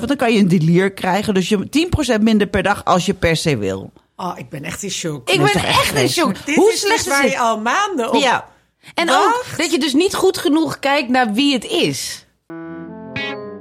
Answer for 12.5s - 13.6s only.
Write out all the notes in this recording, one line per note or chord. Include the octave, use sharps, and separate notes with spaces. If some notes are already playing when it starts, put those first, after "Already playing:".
Already playing: E3
F2
A3
C3
G#3 C#4
G2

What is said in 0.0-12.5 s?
Want dan kan je een delier krijgen. Dus je 10% minder per dag als je per se wil. Oh, ik ben echt in shock. Ik ben echt echt in shock. Dit Hoe is slecht dus is waar het? je al maanden op... Ja. En Wacht. ook dat je dus niet goed genoeg kijkt naar wie het is.